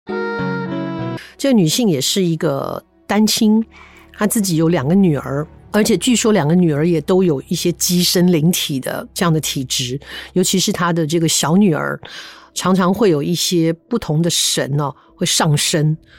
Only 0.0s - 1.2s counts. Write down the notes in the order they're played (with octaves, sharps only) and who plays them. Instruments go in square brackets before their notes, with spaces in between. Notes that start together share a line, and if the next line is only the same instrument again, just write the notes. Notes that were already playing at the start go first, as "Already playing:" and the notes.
[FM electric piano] G#3 D#4 F#4 [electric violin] A#4
[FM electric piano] C#3 F#3 C#4
[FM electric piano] C#3 F#3 C#4 [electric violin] E4
[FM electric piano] B2 F#3 B3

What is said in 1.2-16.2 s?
这个女性也是一个单亲，她自己有两个女儿，而且据说两个女儿也都有一些乩身灵体的这样的体质，尤其是她的这个小女儿，常常会有一些不同的神哦会上身。